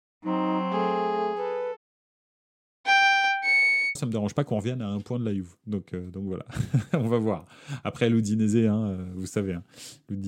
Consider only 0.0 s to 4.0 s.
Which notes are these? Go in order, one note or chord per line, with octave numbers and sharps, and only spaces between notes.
F#3 C4 D#4
A3 G#4
A4 B4
G5
C#7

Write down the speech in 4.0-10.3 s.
ça me dérange pas qu'on revienne à un point de la Juve. Donc voilà, on va voir. Après l'Udinese, hein, vous savez, hein,